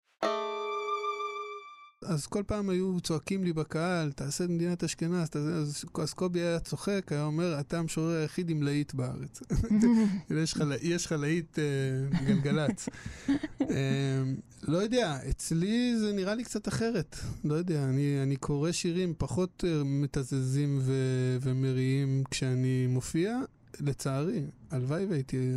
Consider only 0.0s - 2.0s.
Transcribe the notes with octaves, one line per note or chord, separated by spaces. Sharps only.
A3 G#4 D#5 D6